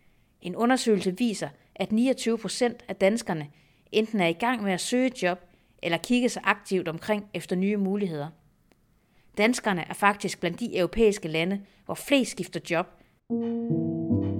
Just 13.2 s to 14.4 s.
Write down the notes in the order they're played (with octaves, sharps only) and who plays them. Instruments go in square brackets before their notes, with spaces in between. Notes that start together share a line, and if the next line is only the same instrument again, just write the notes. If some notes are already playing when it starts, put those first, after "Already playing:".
[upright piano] A#3
E3
G2